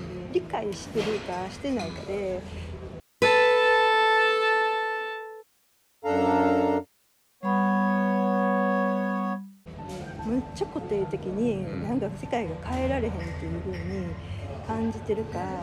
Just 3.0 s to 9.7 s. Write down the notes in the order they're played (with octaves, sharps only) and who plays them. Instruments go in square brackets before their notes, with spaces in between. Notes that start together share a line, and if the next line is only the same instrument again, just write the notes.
[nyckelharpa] A4 A5 [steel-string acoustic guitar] B4
[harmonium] F#2 D4 A4 F5 A#5
[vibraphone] G3 B5 [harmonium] B3 C#5